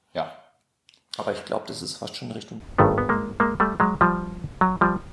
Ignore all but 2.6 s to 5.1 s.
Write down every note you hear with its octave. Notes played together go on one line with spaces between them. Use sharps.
G#1 G2 D#3 A3 B3
B3
G#3 A#3
G#3 A#3
G3 A3
F#3 G#3
F3 G3
F#3
F3 G3